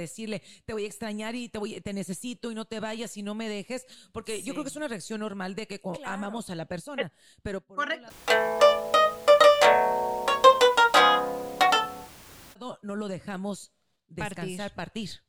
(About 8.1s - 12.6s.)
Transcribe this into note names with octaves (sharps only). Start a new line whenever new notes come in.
E3 A3
D5
D#5
D5
D#5
D5
B2 F#3 A3
C#5
C5
B4
A#4
C#3 F3 G#3 B3 G#4
F#4
A4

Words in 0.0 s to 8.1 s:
decirle, te voy a extrañar y te voy, te necesito y no te vayas y no me dejes, porque yo creo que es una reacción normal de que Claro. amamos a la persona, pero por Correcto.